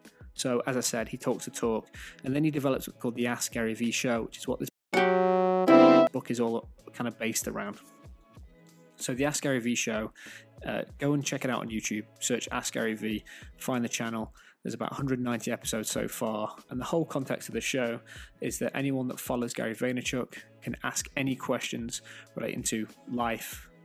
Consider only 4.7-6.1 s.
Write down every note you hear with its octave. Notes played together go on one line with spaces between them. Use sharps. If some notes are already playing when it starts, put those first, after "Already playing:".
F#3 G4 F#5
D3 G3 B3 C4 E4 E5